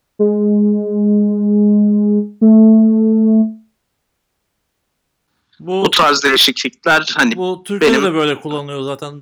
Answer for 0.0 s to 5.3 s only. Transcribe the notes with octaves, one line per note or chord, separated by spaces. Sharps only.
G#3
A3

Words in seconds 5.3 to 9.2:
Bu Bu tarz değişiklikler hani Bu Türkiye'de Benim- de böyle kullanılıyor zaten.